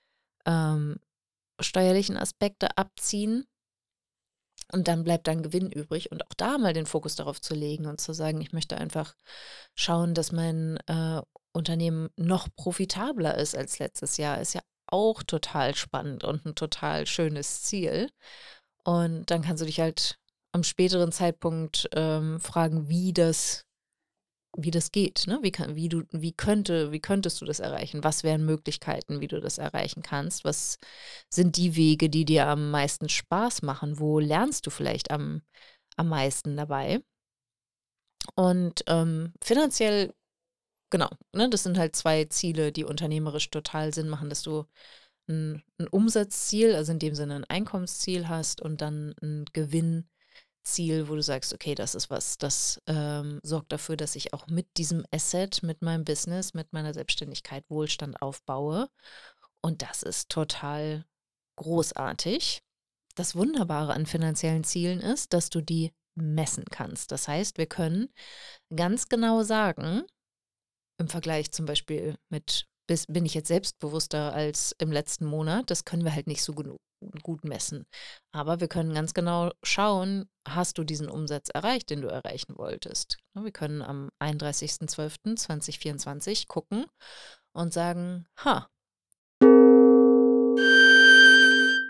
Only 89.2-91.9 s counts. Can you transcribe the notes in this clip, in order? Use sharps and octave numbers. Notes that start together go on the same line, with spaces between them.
C4 G#4 A#4
G6